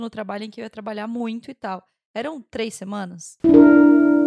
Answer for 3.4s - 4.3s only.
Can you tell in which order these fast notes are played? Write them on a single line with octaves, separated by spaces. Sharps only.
E4 D4 A#4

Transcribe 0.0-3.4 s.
no trabalho em que eu ia trabalhar muito e tal. Eram três semanas?